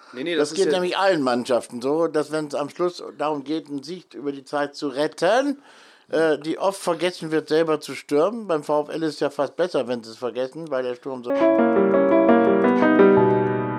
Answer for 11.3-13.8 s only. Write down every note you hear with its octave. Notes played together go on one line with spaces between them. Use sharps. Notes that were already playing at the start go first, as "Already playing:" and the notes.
Already playing: C#4
E4
A#3
G3
C#4
E4
A#3
G3
B3
D#4
G3
B2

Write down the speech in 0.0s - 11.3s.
Nee, nee, das, das geht ja- nämlich allen Mannschaften so, dass wenn es am Schluss darum geht, einen Sieg über die Zeit zu retten, äh, die oft vergessen wird, selber zu stürmen. Beim VfL ist es ja fast besser, wenn sie es vergessen, weil der Sturm so